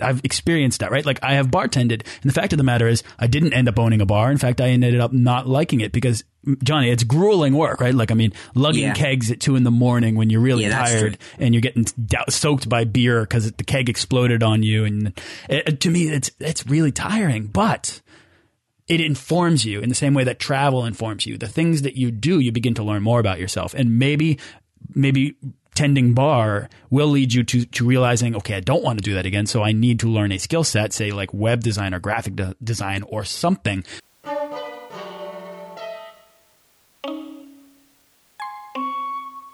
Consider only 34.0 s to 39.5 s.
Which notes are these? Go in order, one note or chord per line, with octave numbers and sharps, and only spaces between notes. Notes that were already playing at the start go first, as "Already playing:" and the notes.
A2 C#4 D4
A#3 B4
F3 G3 A3
A3 D#5 E5
C#4 D#4
G#5 C6
C4 C#6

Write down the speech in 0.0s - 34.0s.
I've experienced that, right? Like I have bartended. And the fact of the matter is I didn't end up owning a bar. In fact, I ended up not liking it because Johnny, it's grueling work, right? Like, I mean, lugging yeah. kegs at two in the morning when you're really yeah, tired and you're getting soaked by beer because the keg exploded on you. And it, to me, it's, it's really tiring, but it informs you in the same way that travel informs you. The things that you do, you begin to learn more about yourself. And maybe, maybe tending bar will lead you to, to realizing, okay, I don't want to do that again. So I need to learn a skill set, say like web design or graphic de design or something